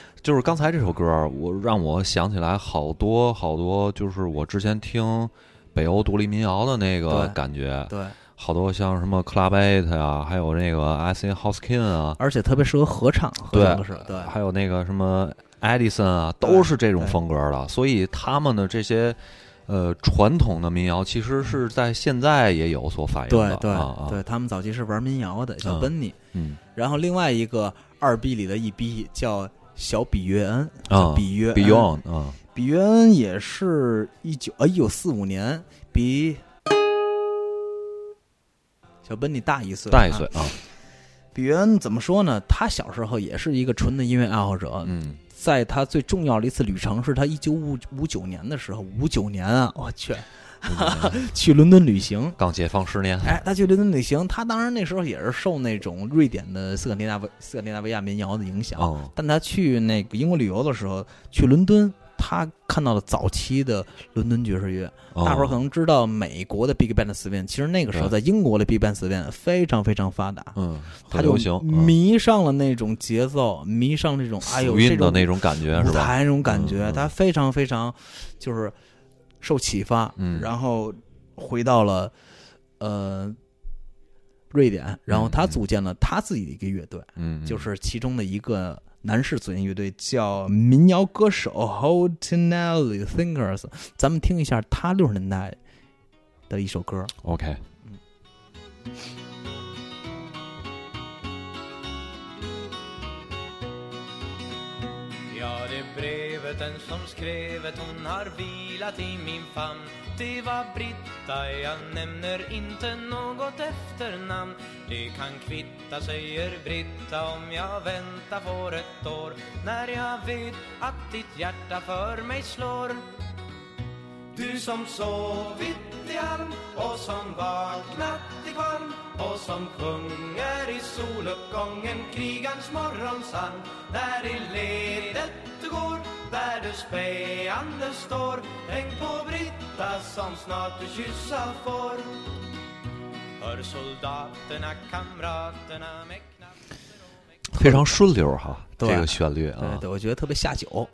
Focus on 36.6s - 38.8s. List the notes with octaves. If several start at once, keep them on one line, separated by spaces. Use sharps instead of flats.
G#4 D#5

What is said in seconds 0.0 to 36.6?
就是刚才这首歌，我让我想起来好多好多，就是我之前听北欧独立民谣的那个感觉，对，好多像什么 Club Eight 呀，还有那个 S N Housekin 啊，而且特别适合合唱，合对对，还有那个什么 Edison 啊，都是这种风格的，所以他们的这些 呃传统的民谣，其实是在现在也有所反映的。对对对，他们早期是玩民谣的小嗯奔尼，嗯。然后另外一个二 B 里的一 B 叫小比约恩，啊叫比约恩，Beyond 啊，比约恩也是一九呃一九四五年，比